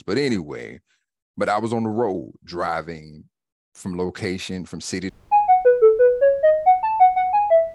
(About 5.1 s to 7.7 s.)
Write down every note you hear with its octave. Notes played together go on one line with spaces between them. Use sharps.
G#5
F#5
B4
A4
B4
C#5
D#5
F#5
A5
F#5
F#5
G#5
E5